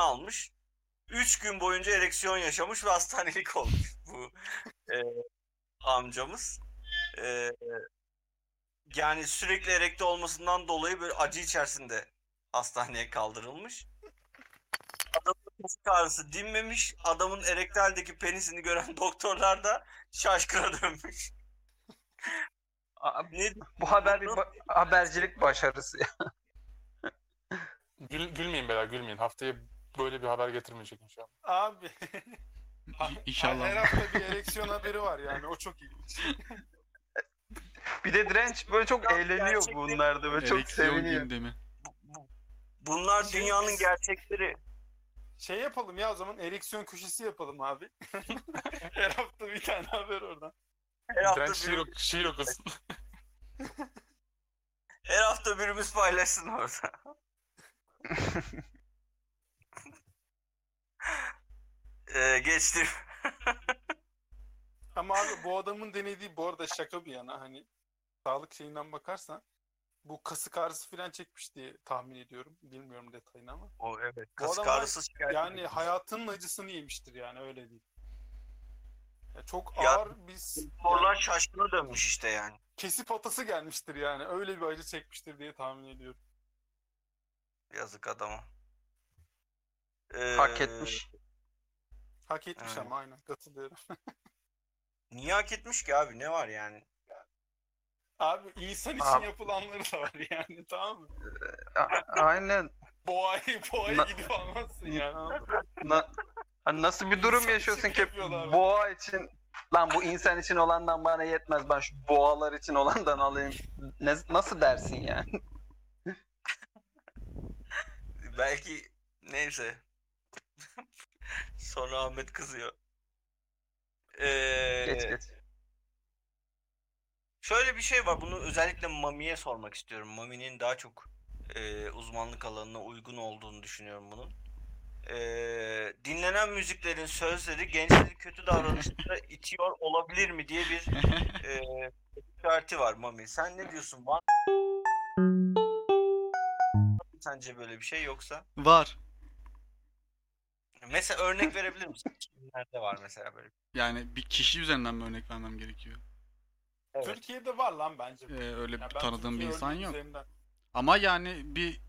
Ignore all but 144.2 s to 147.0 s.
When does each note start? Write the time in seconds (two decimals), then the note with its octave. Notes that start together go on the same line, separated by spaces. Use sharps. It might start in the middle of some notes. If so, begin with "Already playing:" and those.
144.28 G#5
144.47 G4
144.85 A5
145.17 F#3
145.56 A4
145.89 G4
146.34 F#5
146.60 F#5
146.74 G#2